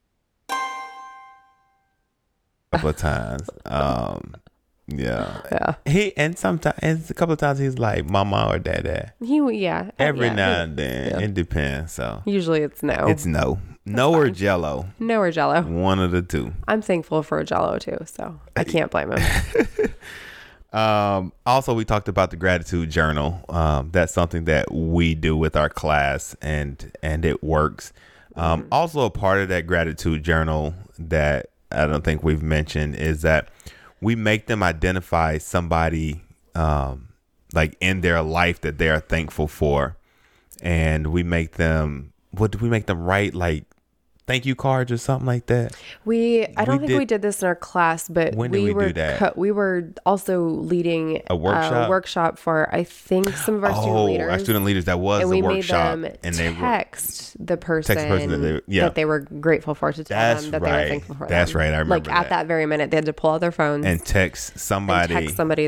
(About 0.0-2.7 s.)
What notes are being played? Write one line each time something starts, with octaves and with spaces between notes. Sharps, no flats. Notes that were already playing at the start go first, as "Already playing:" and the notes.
G5 C6